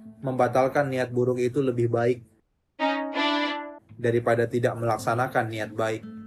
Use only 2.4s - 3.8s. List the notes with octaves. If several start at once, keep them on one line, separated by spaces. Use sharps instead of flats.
C#4 D#4
D4 E4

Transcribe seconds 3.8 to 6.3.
daripada tidak melaksanakan niat baik.